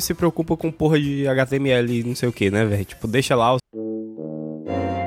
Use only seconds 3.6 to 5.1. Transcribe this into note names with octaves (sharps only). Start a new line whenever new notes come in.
A2
D#2
A1 F#2 C4 F5